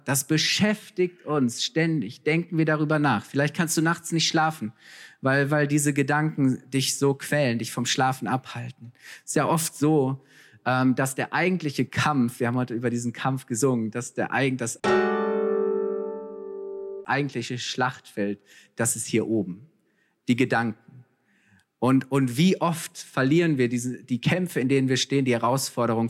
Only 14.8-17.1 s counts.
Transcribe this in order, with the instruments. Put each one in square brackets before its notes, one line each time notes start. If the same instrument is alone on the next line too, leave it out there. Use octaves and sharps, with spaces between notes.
[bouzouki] G3 A4 [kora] G#3 C#4 F#4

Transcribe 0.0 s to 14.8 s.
Das beschäftigt uns ständig. Denken wir darüber nach. Vielleicht kannst du nachts nicht schlafen, weil, weil diese Gedanken dich so quälen, dich vom Schlafen abhalten. Ist ja oft so, ähm, dass der eigentliche Kampf, wir haben heute über diesen Kampf gesungen, dass der, das